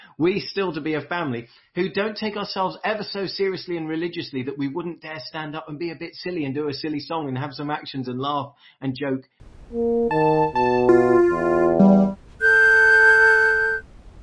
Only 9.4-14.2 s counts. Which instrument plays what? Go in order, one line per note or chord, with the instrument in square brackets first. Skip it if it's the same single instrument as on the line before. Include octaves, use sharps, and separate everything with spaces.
[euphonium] A#3
[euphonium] D#3 [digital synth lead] A5
[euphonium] B2 [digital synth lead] A5
[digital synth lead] F4
[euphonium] E2
[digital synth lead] G3
[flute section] A4 F#6 G6